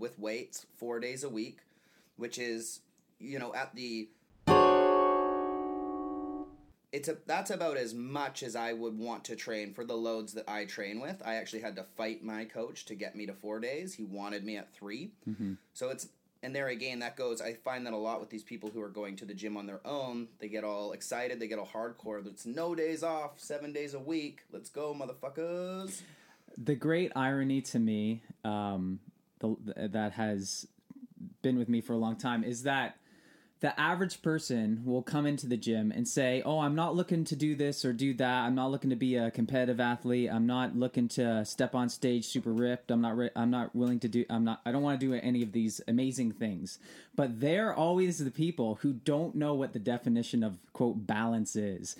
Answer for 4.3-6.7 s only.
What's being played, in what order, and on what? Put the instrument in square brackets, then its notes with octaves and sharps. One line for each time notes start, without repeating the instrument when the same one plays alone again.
[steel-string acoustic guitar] D4 D#4 F#4 G#4 C5 C#5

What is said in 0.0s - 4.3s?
with weights 4 days a week, which is, you know, at the